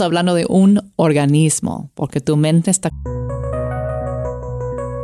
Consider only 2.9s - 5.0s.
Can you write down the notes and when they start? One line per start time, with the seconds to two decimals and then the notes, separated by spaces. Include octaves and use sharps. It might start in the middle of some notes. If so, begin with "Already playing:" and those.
Already playing: C#2
3.06 B2 B4
3.29 C#2 C#5
3.43 C#5
3.53 B2 D#5
3.71 F#5
3.76 C#2
3.89 D#5
4.01 B2
4.06 C#5
4.24 B1 B4
4.43 B4
4.48 B1
4.61 B4
4.72 B2
4.78 C#5